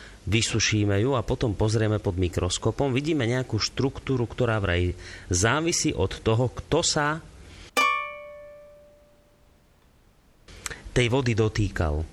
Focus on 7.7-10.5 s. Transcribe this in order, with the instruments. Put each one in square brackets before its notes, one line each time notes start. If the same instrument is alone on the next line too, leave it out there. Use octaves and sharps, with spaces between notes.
[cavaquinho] D5 C#6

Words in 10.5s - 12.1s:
tej vody dotýkal.